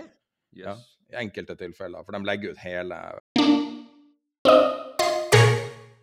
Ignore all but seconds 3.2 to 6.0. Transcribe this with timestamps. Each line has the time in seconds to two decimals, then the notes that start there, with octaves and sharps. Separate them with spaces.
3.36 A#3 D4
4.45 C4 D4 D#5
4.99 F4 D#5 C6
5.32 A#2 G#4 A#4 C#5 C#6